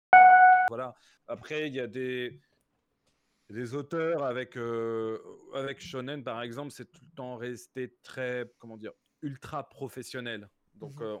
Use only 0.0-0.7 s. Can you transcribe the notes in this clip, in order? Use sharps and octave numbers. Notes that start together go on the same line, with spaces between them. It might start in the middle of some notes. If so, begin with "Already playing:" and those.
F#5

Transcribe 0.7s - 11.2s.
Voilà. Après, il y a des, des auteurs avec, avec Shonen, par exemple, c'est tout le temps resté très, comment dire, ultra professionnel. Donc, mhm.